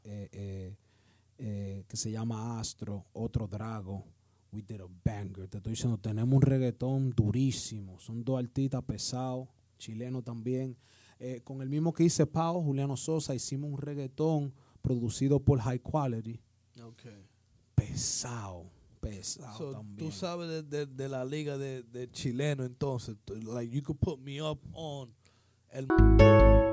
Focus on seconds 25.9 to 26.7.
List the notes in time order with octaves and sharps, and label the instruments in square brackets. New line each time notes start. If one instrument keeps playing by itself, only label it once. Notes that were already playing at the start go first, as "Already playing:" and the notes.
Already playing: [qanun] E4 F#4
[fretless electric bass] G#1
[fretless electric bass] G#2 [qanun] A4 C#5
[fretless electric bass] G#1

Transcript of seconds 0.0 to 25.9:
eh, eh, eh, que se llama Astro, otro Drago. We did a banger. Te estoy diciendo, tenemos un reggaetón durísimo. Son dos artistas pesados, chilenos también. Eh, con el mismo que hice Pau, Juliano Sosa, hicimos un reggaetón producido por High Quality. Okay. Pesado, pesado So, también. tú sabes de, de- de la liga de, de chileno, entonces, like you could put me up on el